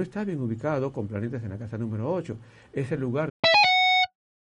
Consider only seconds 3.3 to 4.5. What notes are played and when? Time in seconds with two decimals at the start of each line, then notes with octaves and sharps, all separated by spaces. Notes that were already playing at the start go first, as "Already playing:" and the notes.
3.44 E5
3.54 G#5
3.64 F#5